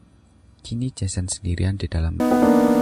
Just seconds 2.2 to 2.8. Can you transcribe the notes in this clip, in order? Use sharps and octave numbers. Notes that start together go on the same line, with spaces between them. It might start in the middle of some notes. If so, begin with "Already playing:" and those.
Already playing: B3 D#4
B3
A#3 D4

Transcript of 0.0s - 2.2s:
Kini Jason sendirian di dalam